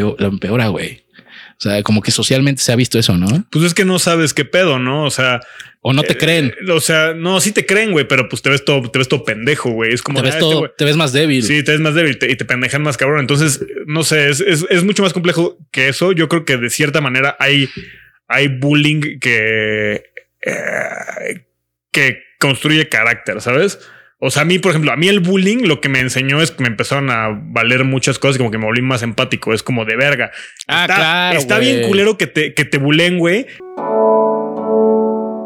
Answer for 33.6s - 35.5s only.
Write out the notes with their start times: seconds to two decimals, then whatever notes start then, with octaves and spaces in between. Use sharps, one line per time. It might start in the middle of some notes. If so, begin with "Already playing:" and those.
Already playing: F#4
33.77 C#3 E3 A3 B3 D4
34.56 A2 F#3 A3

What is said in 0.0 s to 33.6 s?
lo empeora, güey. O sea, como que socialmente se ha visto eso, ¿no? Pues es que no sabes qué pedo, ¿no? O sea, o no te eh, creen. o sea, no, sí te creen, güey, pero pues te ves todo, te ves todo pendejo, güey. Es como te ves, ah, este todo, te ves más débil. Sí, te ves más débil y te pendejan más cabrón. Entonces, no sé, es, es, es, mucho más complejo que eso. Yo creo que de cierta manera hay, hay bullying que, eh, que construye carácter, ¿sabes? O sea, a mí, por ejemplo, a mí el bullying lo que me enseñó es que me empezaron a valer muchas cosas, como que me volví más empático. Es como de verga. Ah, claro. Está bien culero que te, que te bulen, güey.